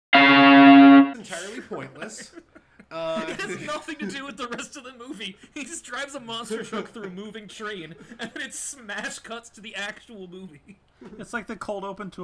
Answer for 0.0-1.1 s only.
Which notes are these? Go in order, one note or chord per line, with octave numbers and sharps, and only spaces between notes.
C#4 F5